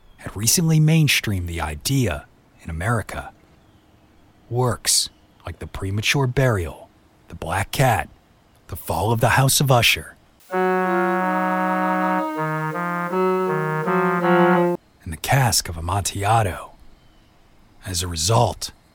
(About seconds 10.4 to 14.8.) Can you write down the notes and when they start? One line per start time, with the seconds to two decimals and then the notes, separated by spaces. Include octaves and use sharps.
10.51 F#3 F#4
10.88 F4
11.25 D#4
12.37 D#3
12.73 F3
13.10 F#3
13.48 D#3
13.85 F3 F#3
14.22 F3 F#3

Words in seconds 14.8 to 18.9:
and The Cask of Amontillado. As a result,